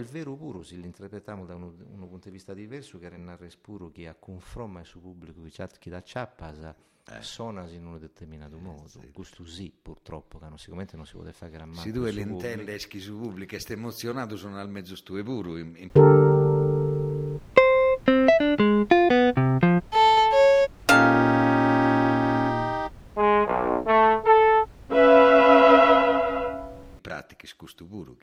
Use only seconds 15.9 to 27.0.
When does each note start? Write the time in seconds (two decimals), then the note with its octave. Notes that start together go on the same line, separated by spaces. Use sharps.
15.96 D3 G4 A4 A#4
17.58 C5
18.08 C4
18.28 E5
18.40 D4
18.60 G#3
18.91 F4
19.10 B3
19.37 C3
19.63 F3
19.94 A4
20.32 C#5
20.89 A#2 C#4 D#4 G4 A4 F5
23.16 G#3
23.47 B1
23.87 A3
24.25 A4
24.92 C#4 B4 E5 F5